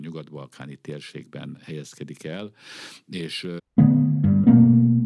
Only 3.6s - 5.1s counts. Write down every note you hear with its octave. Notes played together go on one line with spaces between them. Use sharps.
D3 A3 B3
G2
B2 A3 A#3 C4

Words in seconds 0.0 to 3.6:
nyugat-balkáni térségben helyezkedik el, és